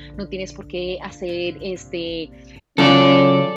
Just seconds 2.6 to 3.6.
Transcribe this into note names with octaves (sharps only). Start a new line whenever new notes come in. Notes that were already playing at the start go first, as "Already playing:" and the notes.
C#3 F#3 C#4 F4 A4 D5